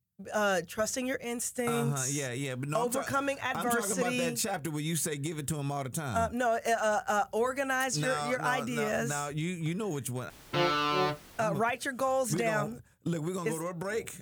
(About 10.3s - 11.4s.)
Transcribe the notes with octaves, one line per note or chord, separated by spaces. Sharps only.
D3 F3
F#3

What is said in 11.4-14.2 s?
Uh, I'm a- write your goals down. Gonna, look, we're gonna go to a break.